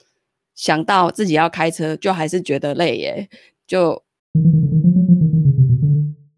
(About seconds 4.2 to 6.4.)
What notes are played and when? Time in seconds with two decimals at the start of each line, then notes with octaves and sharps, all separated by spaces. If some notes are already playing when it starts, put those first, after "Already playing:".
4.35 D#3
4.44 E3
4.53 D#3
4.63 D3
4.72 D#3
4.84 F3
4.96 F#3
5.08 F3
5.21 D#3
5.33 D#3
5.45 C#3
5.58 C3
5.69 B2
5.82 D3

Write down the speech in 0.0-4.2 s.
想到自己要开车，就还是觉得累耶，就。